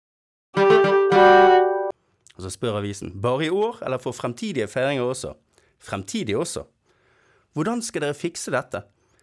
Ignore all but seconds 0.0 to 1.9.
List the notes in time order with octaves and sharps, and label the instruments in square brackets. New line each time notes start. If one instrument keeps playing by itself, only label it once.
[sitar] G3 [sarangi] G4
[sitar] A3
G3
[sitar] G3 [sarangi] F#4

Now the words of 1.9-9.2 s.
Og så spør avisen. Bare i år, eller for fremtidige feiringer også? Fremtidige også. Hvordan skal dere fikse dette?